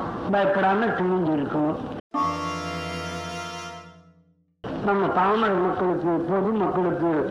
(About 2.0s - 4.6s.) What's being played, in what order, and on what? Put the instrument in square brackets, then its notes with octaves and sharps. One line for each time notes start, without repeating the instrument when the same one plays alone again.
[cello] F2 E3 [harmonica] A#3 F4 E5 [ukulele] D4 [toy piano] F5 C#6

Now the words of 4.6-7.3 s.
நம்ம பாமர மக்களுக்கு பொது மக்களுக்கு